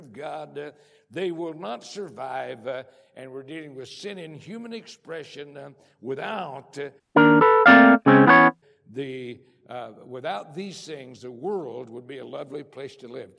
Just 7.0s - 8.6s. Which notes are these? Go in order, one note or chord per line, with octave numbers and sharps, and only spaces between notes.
D#2 D4 A#4
A4 B4
A3 A#3 C4 D5 F5
C#3 G#3 C4 C#4
E3 B3 C#4 B4 C#5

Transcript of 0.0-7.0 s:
of God, uh, they will not survive. Uh, and we're dealing with sin in human expression. Uh, without